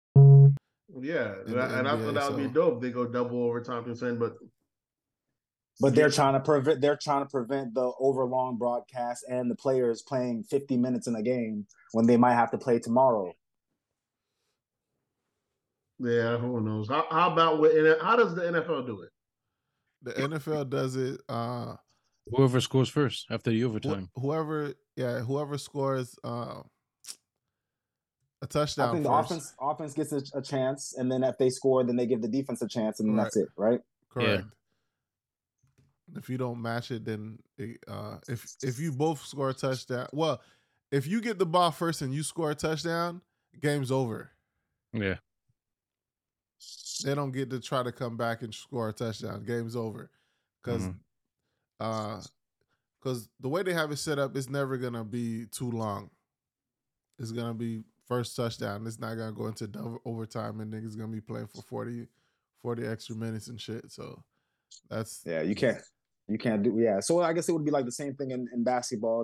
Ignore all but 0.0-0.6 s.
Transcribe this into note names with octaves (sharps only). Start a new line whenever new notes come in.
C#3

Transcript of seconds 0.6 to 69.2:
Yeah, In the and I thought that would be dope. They go double overtime. You know saying, but But they're trying to prevent they're trying to prevent the overlong broadcast and the players playing 50 minutes in a game when they might have to play tomorrow. yeah, who knows? How, how about with and how does the NFL do it? The NFL does it. Uh, Whoever scores first after the wh- overtime. whoever, yeah, whoever scores uh, a I touchdown I think the offense offense gets a, a chance, and then if they score, then they give the defense a chance, and then that's it, right? Correct. If you don't match it, then it, uh, if if you both score a touchdown, well, if you get the ball first and you score a touchdown, game's over. Yeah. They don't get to try to come back and score a touchdown. Game's over. Because Mhm. uh because the way they have it set up, it's never gonna be too long. It's gonna be first touchdown. It's not gonna go into double overtime and niggas gonna be playing for 40, 40 extra minutes and shit. So that's Yeah, you can't you can't do yeah. So I guess it would be like the same thing in, in basketball.